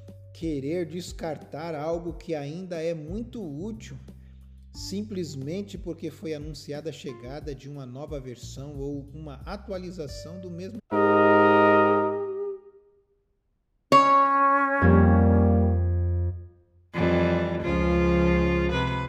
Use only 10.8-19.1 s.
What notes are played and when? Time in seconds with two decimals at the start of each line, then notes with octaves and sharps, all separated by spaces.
10.92 G#2 G4 A#4 D#5
13.92 C#4 C#5
14.81 F2 G3 A#3 G#6
16.94 F2 E3 G3
17.63 C#2 C#3 F3 F4
18.72 C3 B4